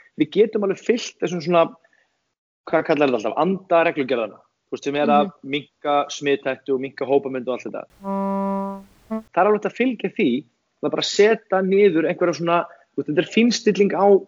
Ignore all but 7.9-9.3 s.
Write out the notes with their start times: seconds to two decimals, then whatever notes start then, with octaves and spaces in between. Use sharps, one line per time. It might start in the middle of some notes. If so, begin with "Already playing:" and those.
8.02 G3
9.11 A3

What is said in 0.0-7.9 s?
við getum alveg fyllt þessum svona, hvað kallar þetta alltaf, andareglugjörðana sem er að mhm. minka smittættu og minka hópamöndu og allt þetta.